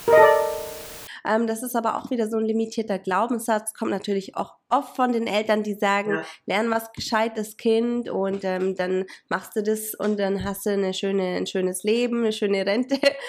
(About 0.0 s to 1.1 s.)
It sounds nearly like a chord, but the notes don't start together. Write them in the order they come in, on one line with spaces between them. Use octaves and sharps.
A#4 D#5 A4 D5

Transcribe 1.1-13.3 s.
Ähm, das ist aber auch wieder so ein limitierter Glaubenssatz, kommt natürlich auch oft von den Eltern, die sagen, ja. lern was gescheites Kind und ähm, dann machst du das und dann hast du eine schöne, ein schönes Leben, eine schöne Rente